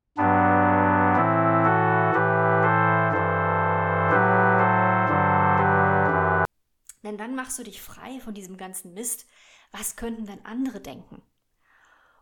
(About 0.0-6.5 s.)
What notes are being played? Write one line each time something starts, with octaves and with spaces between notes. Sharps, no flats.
G2 F#3 B3 D4
A2 E3 C4 E4
F#4 A4
A2 E3 G4 B4
A4 C5
G2 E3 A4 C5
A2 F#3 G4 B4
A4 C5
G2 D3 F#3
G4 B4
F#2 E3